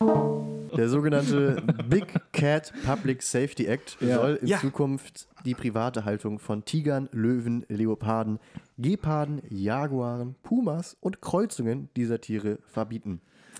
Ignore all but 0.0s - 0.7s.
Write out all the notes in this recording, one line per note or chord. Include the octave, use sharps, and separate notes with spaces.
A3
D#4
D3